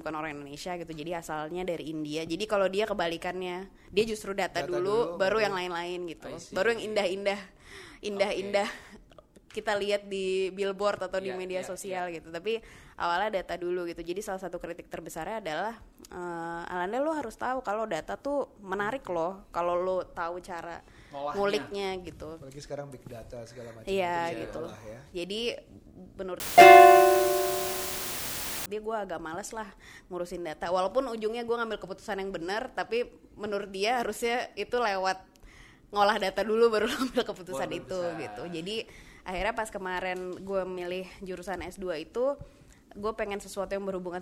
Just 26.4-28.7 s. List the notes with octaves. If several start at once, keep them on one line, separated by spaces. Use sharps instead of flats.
F4 F#4 B4 D5 F5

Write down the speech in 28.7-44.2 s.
dia gue agak males lah ngurusin data. Walaupun ujungnya gue ngambil keputusan yang benar, tapi menurut dia harusnya itu lewat ngolah data dulu baru lo ambil keputusan Baru itu bisa. gitu. Jadi akhirnya pas kemarin gue milih jurusan S2 itu, gue pengen sesuatu yang berhubungan